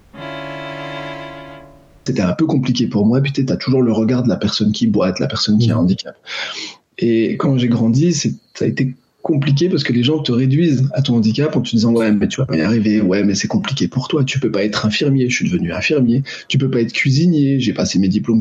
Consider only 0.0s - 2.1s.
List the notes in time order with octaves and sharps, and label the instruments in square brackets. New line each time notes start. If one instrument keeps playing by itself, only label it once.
[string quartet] D3 C#4 E4 F4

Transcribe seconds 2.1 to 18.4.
C'était un peu compliqué pour moi. Puis tu as toujours le regard de la personne qui boite, la personne qui a un handicap. Et quand j'ai grandi, ça a été compliqué parce que les gens te réduisent à ton handicap en te disant ouais mais tu vas pas y arriver. Ouais mais c'est compliqué pour toi. Tu peux pas être infirmier. Je suis devenu infirmier. Tu peux pas être cuisinier. J'ai passé mes diplômes.